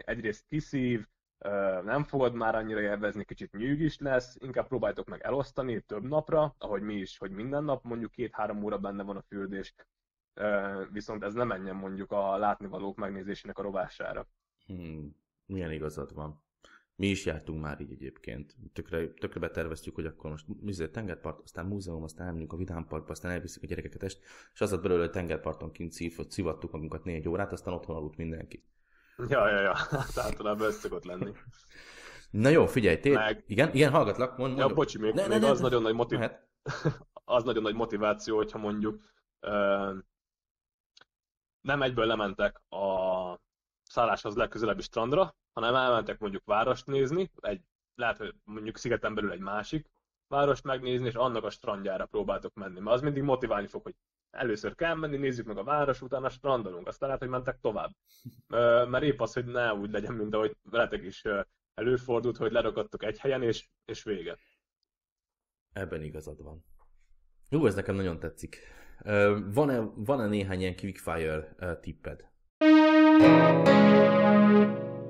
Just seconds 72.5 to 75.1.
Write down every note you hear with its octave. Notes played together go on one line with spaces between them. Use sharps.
D#4
A#2 C#3 E3
G#3 C#4